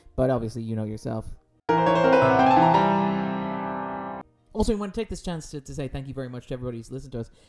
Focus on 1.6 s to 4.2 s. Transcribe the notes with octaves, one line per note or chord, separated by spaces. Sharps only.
E3 A#4
C5
E3 C#5
C5
C4 A#4
B4
C3 E5
F#5
C4 G5
G#5
A5
E3
A#5
G3 A#5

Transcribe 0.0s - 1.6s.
but obviously, you know yourself.